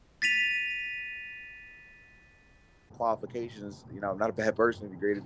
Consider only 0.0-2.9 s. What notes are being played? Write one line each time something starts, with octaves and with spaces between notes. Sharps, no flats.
A6 B6 D#7 F7